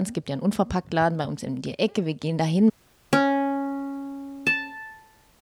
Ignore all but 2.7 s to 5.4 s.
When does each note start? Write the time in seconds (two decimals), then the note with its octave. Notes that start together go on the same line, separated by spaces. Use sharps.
3.13 C#4
4.47 A5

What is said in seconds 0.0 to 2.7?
Es gibt ja einen Unverpacktladen bei uns in die Ecke. Wir gehen dahin.